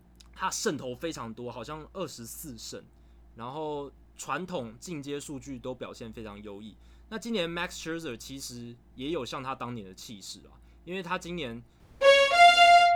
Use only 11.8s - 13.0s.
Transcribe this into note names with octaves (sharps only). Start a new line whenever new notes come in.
C#5
F5